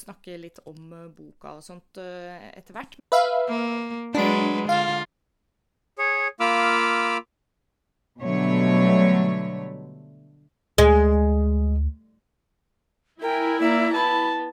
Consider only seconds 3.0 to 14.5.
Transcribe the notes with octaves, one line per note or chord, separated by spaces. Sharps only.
B4 E5 F5
A#3
F#3 G#3 D4 B4 D7
D3 F4 F5
G#4 C#5
A#3 F4 B5 D6 E6 F6
B2 D3 F#3 G3 A3 C#5
D2 G#3
E4 A#4 G5 G#5
A#3 D5 E5 A#5
B3 A5 B5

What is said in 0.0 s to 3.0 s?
jo snakke litt om eh, boka og sånt eh, etter hvert,